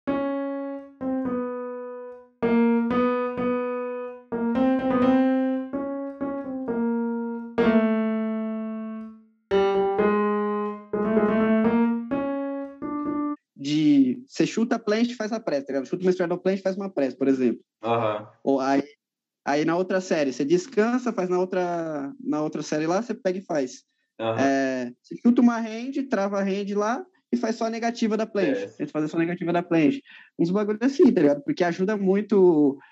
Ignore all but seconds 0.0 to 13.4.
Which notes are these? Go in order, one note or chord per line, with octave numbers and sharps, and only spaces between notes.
C#4
C4
B3
A#3
B3
B3
A#3
C4
C4
B3
C4
C#4
C#4
C4
A#3
A#3
A3
G3
G3
G#3
G#3
A3
G#3
A3
A3
A#3
C#4
D4
D4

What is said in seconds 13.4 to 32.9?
de você chuta a planche e faz a press, tá ligado? Chuta uma straddle planche e faz uma press, por exemplo. Uhum. Ou aí Aí na outra série, você descansa, faz na outra, na outra série lá, você pega e faz. Uhum. É, você chuta uma hand, trava a hand lá e faz só a negativa da planche. É. Tenta fazer só a negativa da planche. Uns bagulhos assim, tá ligado? Porque ajuda muito.